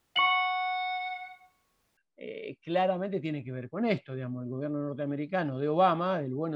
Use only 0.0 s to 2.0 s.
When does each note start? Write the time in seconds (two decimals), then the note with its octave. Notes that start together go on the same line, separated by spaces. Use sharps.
0.16 F#5 C#6 C#7 F#7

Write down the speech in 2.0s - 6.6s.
eh, claramente tiene que ver con esto, digamos, el gobierno norteamericano de Obama, el bueno